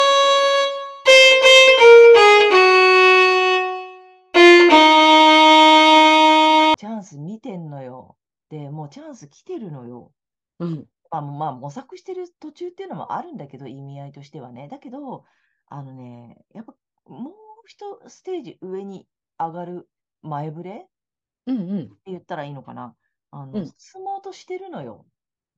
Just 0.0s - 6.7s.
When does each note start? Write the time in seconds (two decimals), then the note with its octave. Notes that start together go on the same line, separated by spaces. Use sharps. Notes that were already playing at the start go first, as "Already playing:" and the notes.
Already playing: C#5
1.06 C5
1.43 C5
1.79 A#4
2.15 G#4
2.52 F#4
4.35 F4
4.70 D#4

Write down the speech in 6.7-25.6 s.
チャンス見てんのよ。で、もうチャンス来てるのよ。うん。まあ、まあ、模索してる途中っていうのもあるんだけど、意味合いとしてはね。だけど、あのね、やっぱ、もう一ステージ上に上がる前触れうんうん。って言ったらいいのかな。あの、うん進もうとしてるのよ。